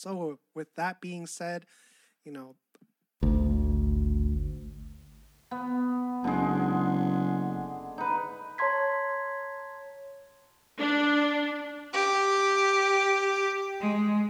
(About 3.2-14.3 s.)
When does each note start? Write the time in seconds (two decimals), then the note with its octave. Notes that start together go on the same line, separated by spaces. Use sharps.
3.23 G#1 D2
5.51 B3
6.24 F#1 D3 G#3
7.98 D#4 B4
8.58 C#5 A5 A#5 C6 G#6 B6
10.78 D4
11.92 G4
13.78 G#3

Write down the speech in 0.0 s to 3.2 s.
So, with that being said, you know,